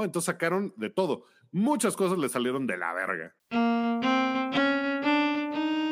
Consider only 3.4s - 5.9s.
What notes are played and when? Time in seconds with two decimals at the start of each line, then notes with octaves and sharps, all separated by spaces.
3.51 A#3
4.02 C4
4.52 C#4
5.02 D4
5.52 D#4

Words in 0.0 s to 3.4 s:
Entonces sacaron de todo. Muchas cosas le salieron de la verga.